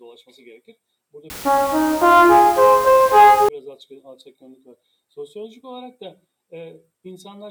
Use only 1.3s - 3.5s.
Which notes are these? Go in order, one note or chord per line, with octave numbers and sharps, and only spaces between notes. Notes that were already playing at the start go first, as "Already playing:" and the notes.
C#4
D#4
F4
G#4
C5
C5
G#4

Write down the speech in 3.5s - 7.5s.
biraz alçak, alçak var. Sosyolojik olarak da e, insanlar